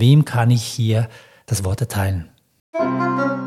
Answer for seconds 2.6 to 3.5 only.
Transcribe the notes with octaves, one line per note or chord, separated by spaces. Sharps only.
E4
C3 G3 C4 F4
F4
C#4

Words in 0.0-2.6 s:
Wem kann ich hier das Wort erteilen?